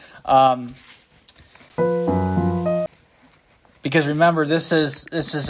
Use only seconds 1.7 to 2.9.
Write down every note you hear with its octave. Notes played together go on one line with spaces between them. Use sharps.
F3 B4
F#2
F3
D#5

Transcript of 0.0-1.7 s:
Um,